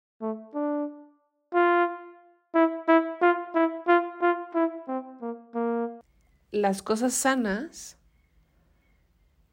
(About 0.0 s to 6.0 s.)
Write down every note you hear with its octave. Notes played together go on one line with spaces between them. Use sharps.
A3
D4
F4
E4
E4
F4
E4
F4
F4
E4
C4
A#3
A#3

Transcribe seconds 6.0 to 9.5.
las cosas sanas